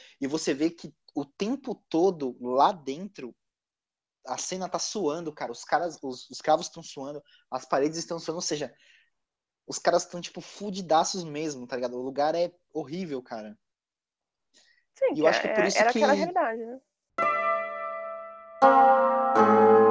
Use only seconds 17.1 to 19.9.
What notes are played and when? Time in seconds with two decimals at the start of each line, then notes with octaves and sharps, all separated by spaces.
17.18 D5 E5
18.62 A#3 C4
19.35 A2 G#3 G#4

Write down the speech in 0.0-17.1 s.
e você vê que o tempo todo lá dentro a cena tá suando, cara. Os caras, os, os escravos estão suando, as paredes estão suando, ou seja, os caras estão, tipo, fudidaços mesmo, tá ligado? O lugar é horrível, cara. Sim, e eu acho que é por isso era que, aquela realidade, né?